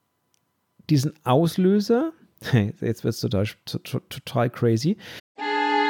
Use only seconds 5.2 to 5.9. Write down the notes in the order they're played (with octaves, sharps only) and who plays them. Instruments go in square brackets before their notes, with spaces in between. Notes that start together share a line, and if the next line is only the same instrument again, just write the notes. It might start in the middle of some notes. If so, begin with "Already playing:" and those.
[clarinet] D4 [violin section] G#4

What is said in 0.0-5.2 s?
diesen Auslöser, jetzt wird es total, to- total crazy,